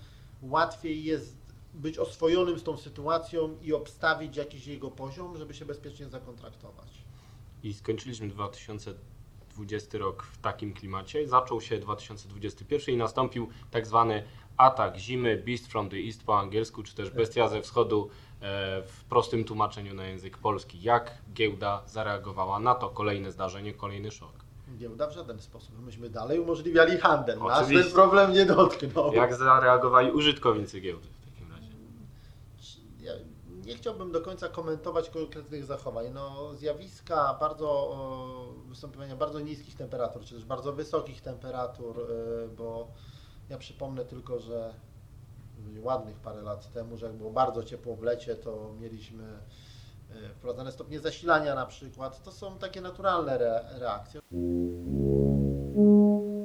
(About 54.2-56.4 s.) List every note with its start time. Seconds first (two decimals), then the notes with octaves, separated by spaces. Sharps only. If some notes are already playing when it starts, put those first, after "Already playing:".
54.32 F2
54.86 C#2
55.76 G#3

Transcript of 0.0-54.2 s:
łatwiej jest być oswojonym z tą sytuacją i obstawić jakiś jego poziom, żeby się bezpiecznie zakontraktować. I skończyliśmy 2020 rok w takim klimacie. Zaczął się 2021 i nastąpił tak zwany atak zimy, Beast from the East po angielsku, czy też Bestia ze wschodu e, w prostym tłumaczeniu na język polski. Jak giełda zareagowała na to kolejne zdarzenie, kolejny szok? Giełda w żaden sposób. Myśmy dalej umożliwiali handel. Nas ten problem nie dotknął. Jak zareagowali użytkownicy giełdy w takim razie? Ja nie chciałbym do końca komentować konkretnych zachowań. No, zjawiska bardzo o, występowania bardzo niskich temperatur, czy też bardzo wysokich temperatur, y, bo ja przypomnę tylko, że ładnych parę lat temu, że jak było bardzo ciepło w lecie, to mieliśmy y, wprowadzane stopnie zasilania na przykład. To są takie naturalne re, reakcje.